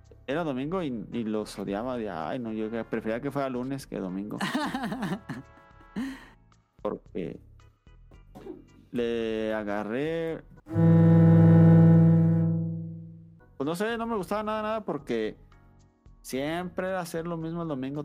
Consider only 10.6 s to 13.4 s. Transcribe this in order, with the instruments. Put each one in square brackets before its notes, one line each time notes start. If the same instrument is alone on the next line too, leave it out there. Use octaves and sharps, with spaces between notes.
[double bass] G#2 E3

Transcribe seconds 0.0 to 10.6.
era domingo y, y los odiaba. De, ay, no, yo prefería que fuera lunes que domingo. porque le agarré.